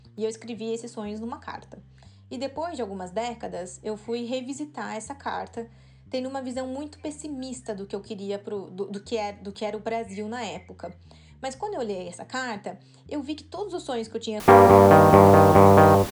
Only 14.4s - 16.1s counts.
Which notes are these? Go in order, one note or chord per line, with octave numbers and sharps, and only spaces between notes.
G2 G3 A#3
G2
D#3
G2
D#3
G2
D#3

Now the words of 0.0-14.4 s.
E eu escrevi esses sonhos numa carta. E depois de algumas décadas, eu fui revisitar essa carta, tendo uma visão muito pessimista do que eu queria pro, do, do, que, era, é, do que era o Brasil na época. Mas quando eu olhei essa carta, eu vi que todos os sonhos que eu tinha